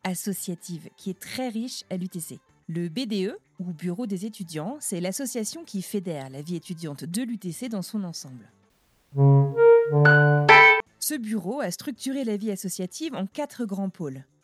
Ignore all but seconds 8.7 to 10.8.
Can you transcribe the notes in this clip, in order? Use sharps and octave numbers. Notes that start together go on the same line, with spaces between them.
C#3
A#4
D3
F#6
A4 G5 B5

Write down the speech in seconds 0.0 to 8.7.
associative, qui est très riche à l'UTC. Le BDE, ou Bureau des étudiants, c'est l'association qui fédère la vie étudiante de l'UTC dans son ensemble.